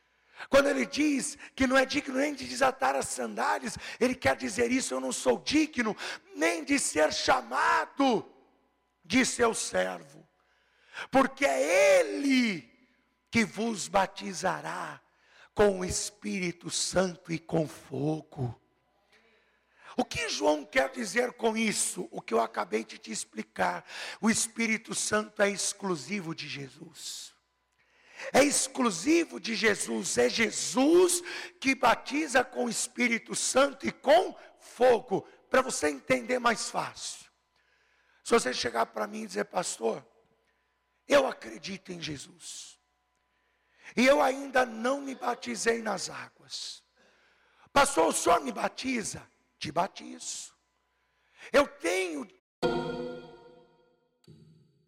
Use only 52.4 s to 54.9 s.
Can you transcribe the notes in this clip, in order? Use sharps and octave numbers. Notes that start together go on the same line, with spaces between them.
B3 F4 A#4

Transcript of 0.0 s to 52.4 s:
Quando ele diz que não é digno nem de desatar as sandálias, ele quer dizer isso: eu não sou digno nem de ser chamado de seu servo, porque é ele que vos batizará com o Espírito Santo e com fogo. O que João quer dizer com isso? O que eu acabei de te explicar. O Espírito Santo é exclusivo de Jesus. É exclusivo de Jesus. É Jesus que batiza com o Espírito Santo e com fogo. Para você entender mais fácil. Se você chegar para mim e dizer, pastor, eu acredito em Jesus. E eu ainda não me batizei nas águas. Pastor, o senhor me batiza? Te batizo. Eu tenho